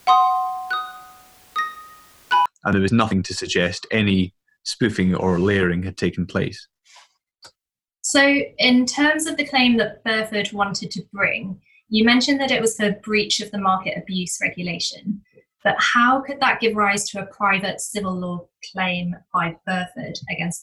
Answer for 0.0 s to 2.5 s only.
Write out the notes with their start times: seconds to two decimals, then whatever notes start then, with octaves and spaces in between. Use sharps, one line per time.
0.07 F#5 C6 D#6
0.71 D#6 F#6
1.56 D#6 A#6
2.31 G#5 B5 F#6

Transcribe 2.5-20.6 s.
and there was nothing to suggest any spoofing or layering had taken place. So, in terms of the claim that Burford wanted to bring, you mentioned that it was for breach of the market abuse regulation. But how could that give rise to a private civil law claim by Burford against